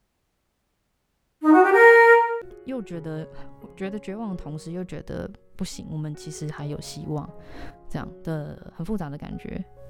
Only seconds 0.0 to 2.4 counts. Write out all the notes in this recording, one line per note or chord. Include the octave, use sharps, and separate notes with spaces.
D#4
F#4
G4
A#4